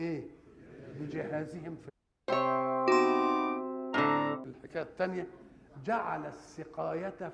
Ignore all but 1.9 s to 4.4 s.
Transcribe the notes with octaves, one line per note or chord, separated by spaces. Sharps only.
C3 C4 C5 C#5 E5
B3 D#4 F#4 C6 D6
A2 D3 D4 A#5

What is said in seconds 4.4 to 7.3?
الحكاية الثانية جعل السقاية